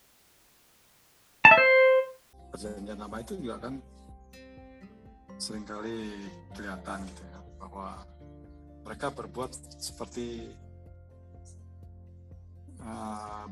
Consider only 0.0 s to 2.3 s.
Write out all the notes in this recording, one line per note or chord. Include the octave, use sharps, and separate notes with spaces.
A5
E5
C5